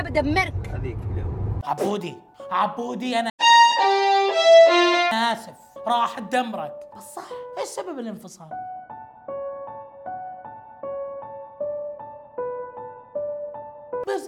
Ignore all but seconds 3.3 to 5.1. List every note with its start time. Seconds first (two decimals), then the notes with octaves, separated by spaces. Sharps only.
3.41 A#5
3.82 G4
4.33 E5
4.70 F4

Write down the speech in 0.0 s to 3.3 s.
بدمرك. هذيك عبودي عبودي أنا